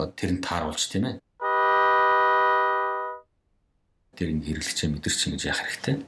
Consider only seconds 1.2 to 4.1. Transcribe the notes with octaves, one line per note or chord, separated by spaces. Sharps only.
G4 B4 D#5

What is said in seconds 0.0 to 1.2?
тэр нь тааруулж тийм ээ.